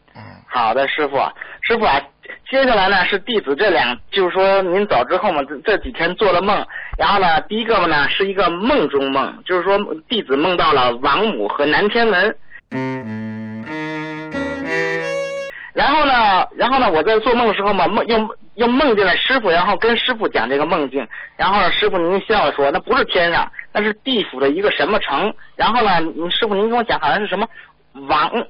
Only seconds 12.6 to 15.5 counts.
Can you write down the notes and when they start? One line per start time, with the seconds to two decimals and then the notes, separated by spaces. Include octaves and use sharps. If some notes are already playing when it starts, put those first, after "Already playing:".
12.71 C3
13.05 A2
13.66 D#3
14.32 E2 C#4
14.65 E3 G4
15.02 C#5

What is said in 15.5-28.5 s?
然后呢，然后呢我在做梦的时候嘛，梦又又梦见了师傅，然后跟师傅讲这个梦境，然后呢师傅您笑着说那不是天上，那是地府的一个什么城，然后呢，您师傅您跟我讲好像是什么王